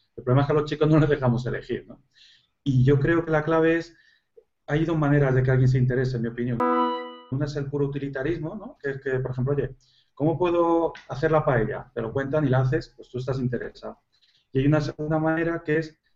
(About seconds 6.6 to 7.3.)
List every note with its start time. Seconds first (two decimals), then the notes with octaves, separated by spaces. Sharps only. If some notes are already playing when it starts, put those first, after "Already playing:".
Already playing: B3 E4
6.70 B5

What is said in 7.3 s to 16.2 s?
Una es el puro utilitarismo, ¿no? que es que, por ejemplo, oye, ¿cómo puedo hacer la paella? Te lo cuentan y la haces, pues tú estás interesado. Y hay una segunda manera que es